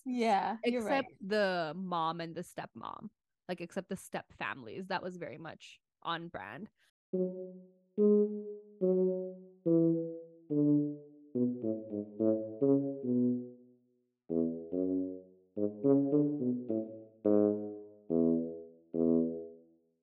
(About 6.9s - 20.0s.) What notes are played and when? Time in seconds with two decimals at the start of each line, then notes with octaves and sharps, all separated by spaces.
7.13 F#3
7.98 G#3
8.82 F#3
9.66 E3
10.51 D3
11.35 B2
11.63 A2
11.91 G#2
12.19 A2
12.61 C#3
13.03 B2
14.30 E2
14.72 F#2
15.56 G#2
15.84 C#3
16.12 D3
16.40 B2
16.69 A2
17.25 G#2
18.09 E2
18.94 E2